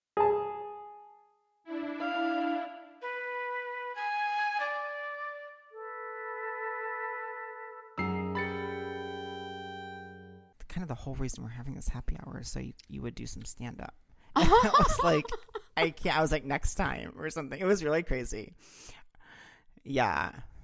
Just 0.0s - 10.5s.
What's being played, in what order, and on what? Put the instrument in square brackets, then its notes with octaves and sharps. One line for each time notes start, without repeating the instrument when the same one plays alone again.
[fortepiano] G#4 A5
[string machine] D4 E4
[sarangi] F5
[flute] B4
G#5
D5
[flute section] A4 B4
[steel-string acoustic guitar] F#2 G#4 F#5 [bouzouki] D#4 [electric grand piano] E6 C7
[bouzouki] G3 B4 [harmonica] G5 [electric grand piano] B5 A6 C#7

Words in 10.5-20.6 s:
kind of the whole reason we're having this happy hour is so you, you would do some stand up. I was like, I can't. I was like, next time or something. It was really crazy. Yeah.